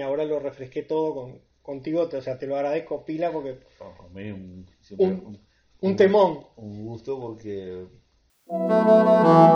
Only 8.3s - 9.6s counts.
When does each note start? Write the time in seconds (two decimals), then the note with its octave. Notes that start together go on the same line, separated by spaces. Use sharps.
8.50 F#3 B3 E4 B4 E5
8.68 A3
8.86 A3
9.05 A3
9.23 E3